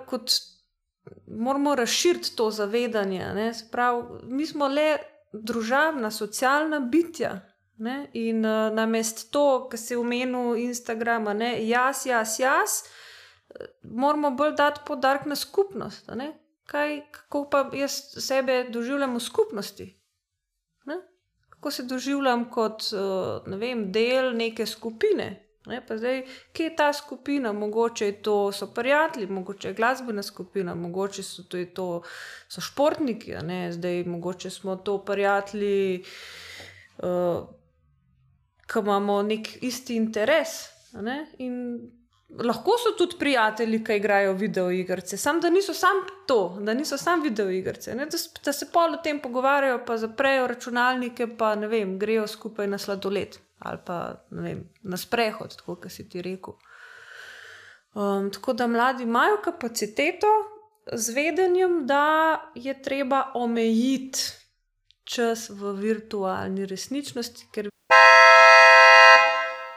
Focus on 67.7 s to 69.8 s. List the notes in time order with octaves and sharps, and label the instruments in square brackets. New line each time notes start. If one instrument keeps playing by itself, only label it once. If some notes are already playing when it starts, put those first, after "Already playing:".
[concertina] C5 E5 G#5 A#5